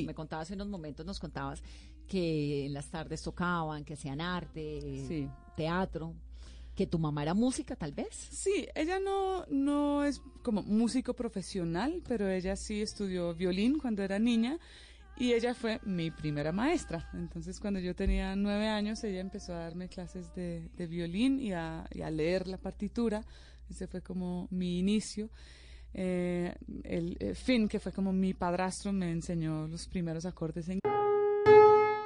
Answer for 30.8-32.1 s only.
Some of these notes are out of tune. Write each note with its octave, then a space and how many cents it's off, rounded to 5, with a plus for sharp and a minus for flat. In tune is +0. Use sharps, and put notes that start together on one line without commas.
G#4 -15
G#4 +35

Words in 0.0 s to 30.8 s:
me contabas en unos momentos, nos contabas que en las tardes tocaban, que hacían arte, Sí. teatro, que tu mamá era música, tal vez. Sí, ella no, no es como músico profesional, pero ella sí estudió violín cuando era niña y ella fue mi primera maestra. Entonces, cuando yo tenía nueve años, ella empezó a darme clases de, de violín y a, y a leer la partitura. Ese fue como mi inicio. Eh, el eh, Finn, que fue como mi padrastro, me enseñó los primeros acordes en